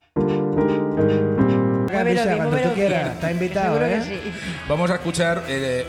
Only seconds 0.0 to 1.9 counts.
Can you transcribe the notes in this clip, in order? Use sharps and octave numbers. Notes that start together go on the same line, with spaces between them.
D3 G3 A#3 D4 F4
D3 G#3 D#4 G4 A#4
G#2 D#3 G3
A#2 G3 C4